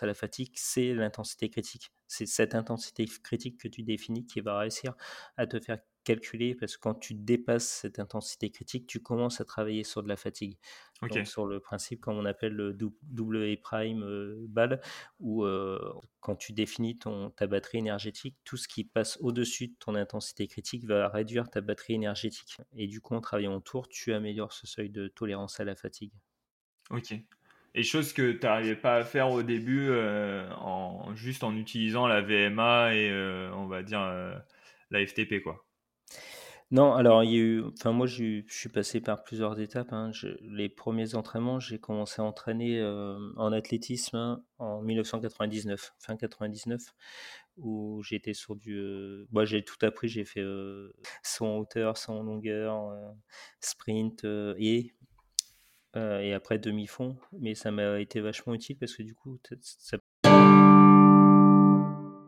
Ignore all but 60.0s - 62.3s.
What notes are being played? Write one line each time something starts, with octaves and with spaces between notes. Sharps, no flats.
D3 G3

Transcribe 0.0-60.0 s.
à la fatigue, c'est l'intensité critique. C'est cette intensité critique que tu définis qui va réussir à te faire calculer parce que quand tu dépasses cette intensité critique, tu commences à travailler sur de la fatigue. Donc sur le principe, comme on appelle le W prime euh, BAL, où euh, quand tu définis ton, ta batterie énergétique, tout ce qui passe au-dessus de ton intensité critique va réduire ta batterie énergétique. Et du coup, en travaillant autour, tu améliores ce seuil de tolérance à la fatigue. Ok. Et chose que tu n'arrivais pas à faire au début euh, en, juste en utilisant la VMA et on va dire la FTP, quoi. Non, alors il y a eu, enfin moi je suis passé par plusieurs étapes. Hein. les premiers entraînements, j'ai commencé à entraîner euh, en athlétisme hein, en 1999, fin 99, où j'étais sur du, euh, moi j'ai tout appris, j'ai fait euh, en hauteur, saut en longueur, euh, sprint et et après demi-fond, mais ça m'a été vachement utile parce que du coup ça a